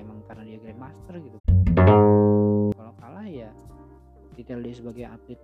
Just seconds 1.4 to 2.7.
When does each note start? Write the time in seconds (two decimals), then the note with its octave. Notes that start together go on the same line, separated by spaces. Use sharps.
1.48 F#2
1.67 E2
1.77 F#2
1.87 G#2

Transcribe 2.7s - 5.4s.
Kalau kalah ya detail dia sebagai atlet